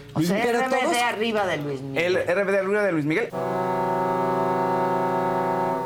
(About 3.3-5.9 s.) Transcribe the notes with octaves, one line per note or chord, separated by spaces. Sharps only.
C3 E3 F#3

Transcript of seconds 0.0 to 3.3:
O sea, Pero RBD todos- arriba de Luis El Miguel. RBD arriba de Luis Miguel.